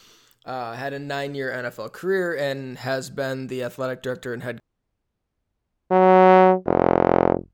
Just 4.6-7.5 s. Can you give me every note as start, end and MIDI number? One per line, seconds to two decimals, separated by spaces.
5.91 6.54 54
6.66 7.34 29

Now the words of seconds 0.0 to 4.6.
Uh, had a nine year NFL career and has been the athletic director and head